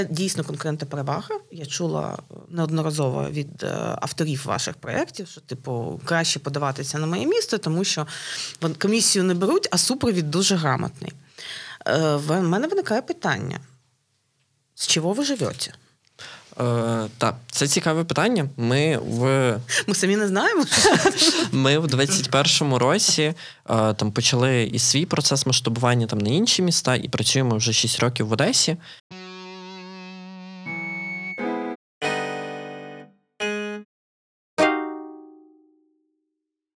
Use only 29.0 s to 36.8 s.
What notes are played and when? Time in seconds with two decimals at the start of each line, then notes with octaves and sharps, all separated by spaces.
29.11 F#3
30.66 E3 C#7
31.38 G#3 B3 E4 C5
32.02 D3 G3 B3 D#4
33.40 G#3 G#4
34.58 D#4 F#4 G4 D#5 F5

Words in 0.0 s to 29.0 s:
дійсно конкурентна перевага. Я чула неодноразово від е, авторів ваших проєктів, що типу краще подаватися на моє місто, тому що комісію не беруть, а супровід дуже грамотний. Е, в мене виникає питання: з чого ви живете? Е, Так, це цікаве питання. Ми в Ми самі не знаємо. Ми в 21-му році е, там почали і свій процес масштабування там на інші міста, і працюємо вже 6 років в Одесі.